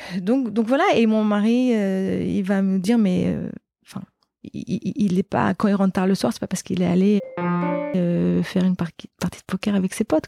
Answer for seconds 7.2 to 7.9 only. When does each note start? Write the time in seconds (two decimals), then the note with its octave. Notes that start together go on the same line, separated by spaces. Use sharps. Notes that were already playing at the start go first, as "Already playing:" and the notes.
Already playing: C5
7.37 F3
7.61 D4 C#5